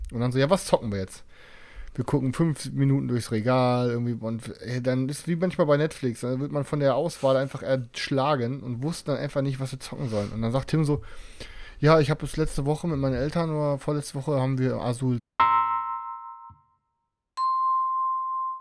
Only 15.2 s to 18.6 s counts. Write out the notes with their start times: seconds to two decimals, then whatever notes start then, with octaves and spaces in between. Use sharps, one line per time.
15.40 A#5 C6 E6
17.37 C6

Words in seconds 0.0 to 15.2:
Und dann so, ja, was zocken wir jetzt? Wir gucken fünf Minuten durchs Regal irgendwie und äh, dann ist wie manchmal bei Netflix, dann wird man von der Auswahl einfach erschlagen und wusste dann einfach nicht, was wir zocken sollen. Und dann sagt Tim so, ja, ich habe es letzte Woche mit meinen Eltern oder vorletzte Woche haben wir Azul